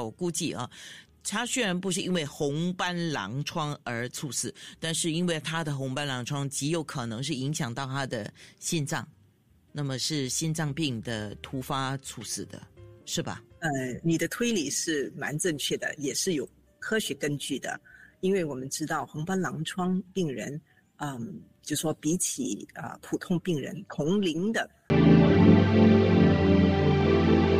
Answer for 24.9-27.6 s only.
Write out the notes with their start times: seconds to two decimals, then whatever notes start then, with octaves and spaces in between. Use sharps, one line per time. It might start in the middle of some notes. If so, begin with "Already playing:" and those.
Already playing: E2 C#3 E3 A3 D4 G4
25.21 G2 F3 A3 G4
26.07 F2 D3 G3 G4
26.94 F2 E3 A3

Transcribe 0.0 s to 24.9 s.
我估计啊，他虽然不是因为红斑狼疮而猝死，但是因为他的红斑狼疮极有可能是影响到他的心脏，那么是心脏病的突发猝死的，是吧？呃，你的推理是蛮正确的，也是有科学根据的，因为我们知道红斑狼疮病人。嗯，就说比起啊普通病人同龄的